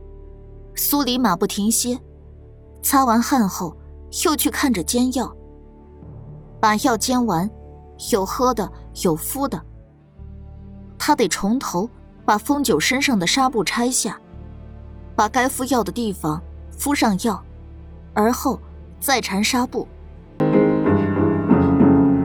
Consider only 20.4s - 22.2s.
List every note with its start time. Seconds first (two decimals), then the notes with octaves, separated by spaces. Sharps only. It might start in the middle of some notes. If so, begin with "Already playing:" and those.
Already playing: D#3 G#3 C4
20.53 D#3 G#3 C4
20.84 G2 E3 G#3
21.16 G2 E3 G#3
21.49 F2 C#3 F#3 A3
21.79 F2 C#3 F#3 A3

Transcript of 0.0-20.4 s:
苏黎马不停歇，擦完汗后又去看着煎药。把药煎完，有喝的，有敷的。他得从头把风九身上的纱布拆下，把该敷药的地方敷上药，而后再缠纱布。